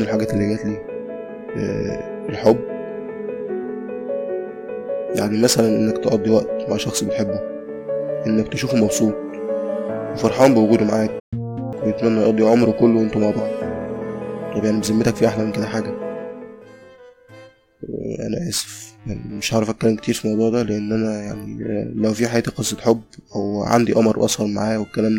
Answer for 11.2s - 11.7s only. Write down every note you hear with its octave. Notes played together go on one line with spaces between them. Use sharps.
A#2 A#3
C4